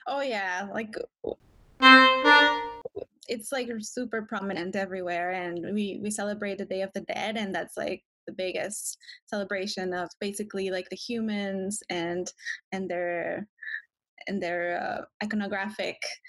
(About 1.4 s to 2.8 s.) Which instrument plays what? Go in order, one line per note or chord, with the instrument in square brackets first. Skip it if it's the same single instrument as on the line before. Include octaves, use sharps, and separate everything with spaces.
[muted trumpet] C4 [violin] C5
[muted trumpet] D4 [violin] A#4